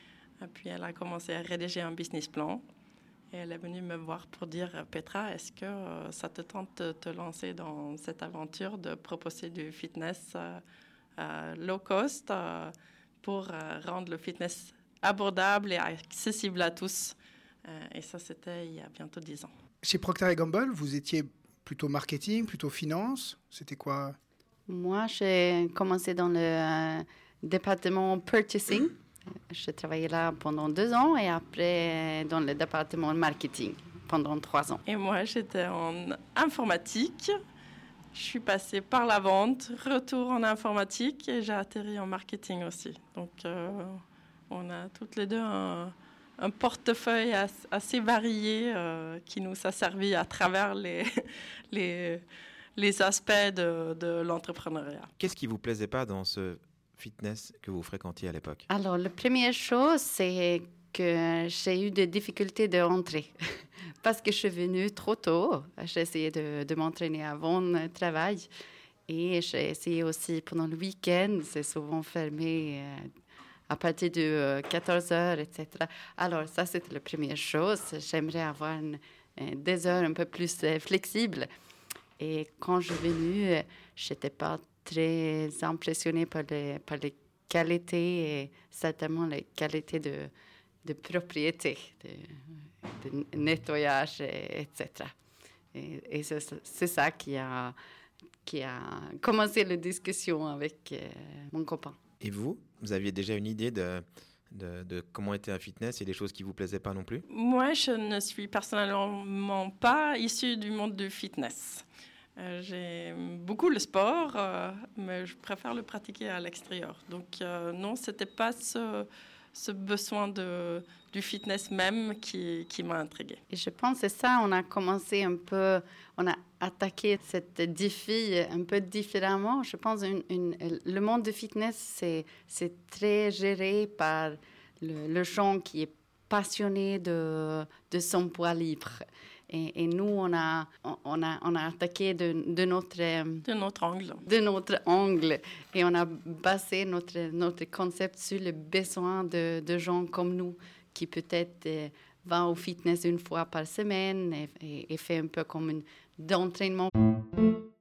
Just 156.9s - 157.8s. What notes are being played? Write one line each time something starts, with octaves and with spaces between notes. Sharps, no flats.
A2
F3 A3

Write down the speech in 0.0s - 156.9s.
Et puis, elle a commencé à rédiger un business plan. Et elle est venue me voir pour dire, Petra, est-ce que euh, ça te tente de te lancer dans cette aventure de proposer du fitness euh, euh, low cost pour rendre le fitness abordable et accessible à tous Et ça, c'était il y a bientôt dix ans. Chez Procter Gamble, vous étiez plutôt marketing, plutôt finance C'était quoi? Moi, j'ai commencé dans le département purchasing. J'ai travaillé là pendant deux ans et après dans le département marketing pendant trois ans. Et moi, j'étais en informatique. Je suis passée par la vente, retour en informatique et j'ai atterri en marketing aussi. Donc, euh, on a toutes les deux un, portefeuille assez varié euh, qui nous a servi à travers les, les, les aspects de, de l'entrepreneuriat. Qu'est-ce qui vous plaisait pas dans ce fitness que vous fréquentiez à l'époque Alors, la première chose, c'est que j'ai eu des difficultés de rentrer parce que je suis venue trop tôt. J'ai essayé de, m'entraîner avant le travail et j'ai essayé aussi pendant le week-end. C'est souvent fermé euh, à partir de 14 euh, heures, etc. Alors, ça, c'était la première chose. J'aimerais avoir des heures un peu plus euh, flexibles. Et quand je suis venue, je n'étais pas très impressionnée par les, par les qualités et certainement les qualités de, de propriété, de, nettoyage, etc. Et, c'est ça qui a, qui a commencé la discussion avec euh, mon copain. Et vous, vous aviez déjà une idée de, de, de, comment était un fitness et des choses qui vous plaisaient pas non plus? Moi, je ne suis personnellement pas issue du monde du fitness. Euh, j'aime beaucoup le sport, euh, mais je préfère le pratiquer à l'extérieur. Donc euh, non, c'était pas ce, besoin du fitness même qui, m'a intriguée. Et je pense que c'est ça, on a commencé un peu, on a attaqué cette défi un peu différemment. Je pense une, une, le monde du fitness, c'est très géré par le, le gens qui est passionné de son poids libre. Et, nous, on a, on a, on a attaqué de, de, notre, de notre angle. De notre angle. Et on a basé notre, notre concept sur les besoins de, de gens comme nous qui peut-être euh, vont au fitness une fois par semaine et, et, fait un peu comme un entraînement